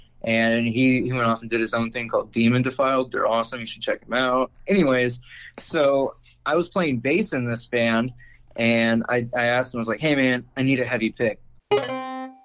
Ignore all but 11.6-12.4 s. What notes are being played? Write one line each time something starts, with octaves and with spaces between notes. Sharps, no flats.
G#4
C#4
B3
C4